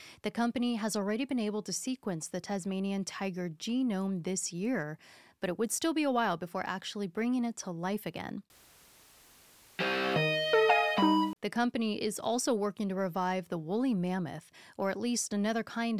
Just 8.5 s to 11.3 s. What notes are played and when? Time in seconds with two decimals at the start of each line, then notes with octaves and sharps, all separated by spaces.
9.80 G3 C5
10.16 D#3 D#5
10.53 A4
10.69 F5 G#5 D#7
10.98 G3 D#4 B5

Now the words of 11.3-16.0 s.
The company is also working to revive the woolly mammoth, or at least another kind